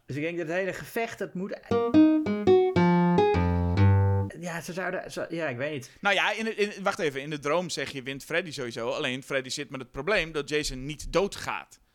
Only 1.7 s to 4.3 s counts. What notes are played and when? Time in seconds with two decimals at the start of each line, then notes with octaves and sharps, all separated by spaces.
1.71 A#3
1.94 D#4
2.26 G#3
2.47 F#4
2.76 F3
3.18 G#4
3.34 F2
3.77 G2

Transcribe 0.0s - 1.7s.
Dus ik denk dat het hele gevecht, dat moet...